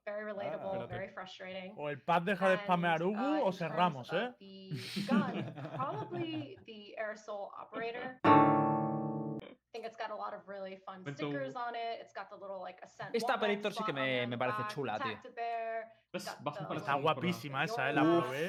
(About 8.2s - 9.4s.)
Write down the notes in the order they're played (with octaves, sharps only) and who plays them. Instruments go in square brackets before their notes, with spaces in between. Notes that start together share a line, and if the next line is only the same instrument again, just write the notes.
[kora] A2 D3 D#3 A3